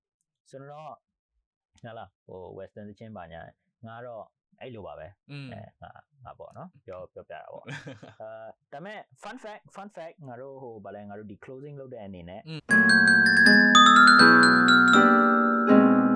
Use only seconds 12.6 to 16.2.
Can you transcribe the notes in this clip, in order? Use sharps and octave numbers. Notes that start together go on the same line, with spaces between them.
A#2 F#3 A3 G#6
G6
G6
A6
G#6
F3 G#3 B3 A6
D#6
E6
F6
F#6
B2 F#3 B3 E4 G#4 G6
F#6
F6
F6
A#3 D4 G4 B4 D5 E6
B2 G#3 C4 D#4 G#4